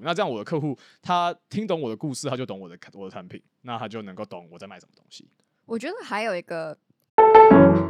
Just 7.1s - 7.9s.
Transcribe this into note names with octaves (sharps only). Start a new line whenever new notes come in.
A4
A4
F#2 E3 C#4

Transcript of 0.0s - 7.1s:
那这样我的客户他听懂我的故事，他就懂我的我的产品，那他就能够懂我在卖什么东西。我觉得还有一个。